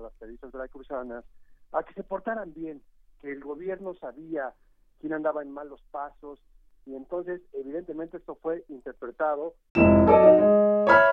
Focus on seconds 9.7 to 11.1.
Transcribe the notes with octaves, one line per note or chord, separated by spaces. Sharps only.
F1 G#2 E4 E7
F#3 A4 D5 D#5
D#4 F#4
G#3
C#5 E5 B5 F6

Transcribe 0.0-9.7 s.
las periodistas veracruzanas, a que se portaran bien, que el gobierno sabía quién andaba en malos pasos y entonces evidentemente esto fue interpretado